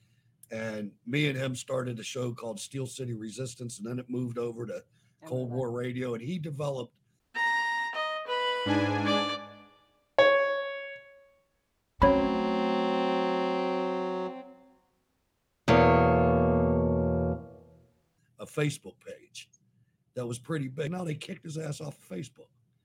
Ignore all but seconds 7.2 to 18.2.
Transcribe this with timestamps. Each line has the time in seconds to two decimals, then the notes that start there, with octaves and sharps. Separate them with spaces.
7.35 A#5
7.95 D#5
8.27 B4 B5
8.66 G#2 D4 G#5
9.05 D5
10.19 C#5
12.02 F#3 A3 C4 C#4 C#5 B5
15.68 E2 B2 A#3 C#5